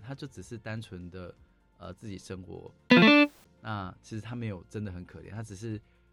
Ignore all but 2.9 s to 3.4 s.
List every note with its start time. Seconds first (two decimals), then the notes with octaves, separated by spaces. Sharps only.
2.91 B3
2.97 F3
3.02 A3
3.07 D4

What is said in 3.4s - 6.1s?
那其实他没有真的很可怜，他只是